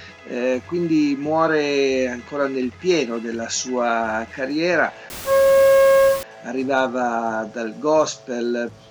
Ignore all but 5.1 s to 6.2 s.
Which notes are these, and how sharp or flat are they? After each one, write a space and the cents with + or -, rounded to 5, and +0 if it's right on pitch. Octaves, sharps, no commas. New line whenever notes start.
C#5 -35